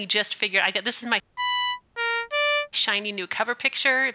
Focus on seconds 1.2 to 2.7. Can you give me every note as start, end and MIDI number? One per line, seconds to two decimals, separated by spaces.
1.39 1.74 83
1.97 2.23 70
2.33 2.62 74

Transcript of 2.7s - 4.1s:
shiny new cover picture